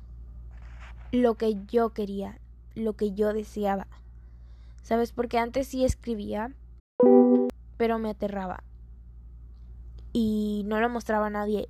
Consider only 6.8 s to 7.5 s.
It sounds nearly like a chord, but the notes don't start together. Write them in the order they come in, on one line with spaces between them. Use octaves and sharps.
B4 B3 G4